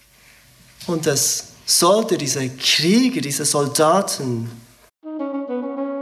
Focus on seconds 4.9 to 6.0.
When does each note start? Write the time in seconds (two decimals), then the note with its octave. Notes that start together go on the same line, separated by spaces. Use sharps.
5.05 D#4
5.19 C#4
5.33 C#4
5.49 B3
5.62 C#4
5.77 C#4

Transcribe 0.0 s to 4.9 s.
und es sollte diese Krieger, diese Soldaten